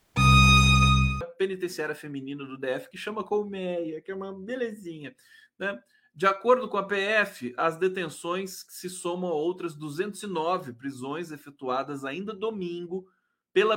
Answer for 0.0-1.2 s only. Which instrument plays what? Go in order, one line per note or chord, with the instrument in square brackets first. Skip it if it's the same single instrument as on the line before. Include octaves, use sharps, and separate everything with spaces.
[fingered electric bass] C2 [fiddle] D#6